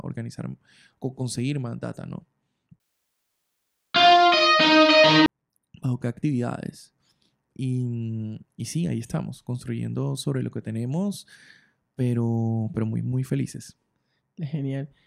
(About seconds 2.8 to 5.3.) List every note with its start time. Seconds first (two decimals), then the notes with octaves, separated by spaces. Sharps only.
3.96 F4
4.34 D#5
4.61 D#4
4.91 D#5
5.04 D#4 A#4